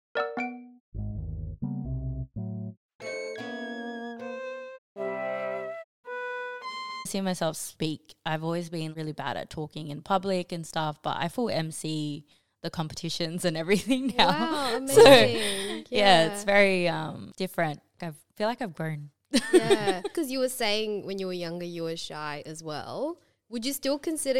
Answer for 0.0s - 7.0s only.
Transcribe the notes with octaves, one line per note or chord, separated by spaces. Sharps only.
A#4 D5 F#5 E6
B3 F#5 D7
G#1 G#2
G1 D#2
C#3 G3 A#3 B3
B1 C3
A2 F#3
A3 D#4 C5 C#7
A#3 B3 C#4 E4 G#6
B3 C5
C3 G3 E5
B4
C6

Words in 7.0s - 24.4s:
seen myself speak. I've always been really bad at talking in public and stuff, but I full MC the competitions and everything now. Wow, So, amazing. yeah. it's very um, different. I feel like I've grown. yeah. Because you were saying when you were younger, you were shy as well. Would you still consider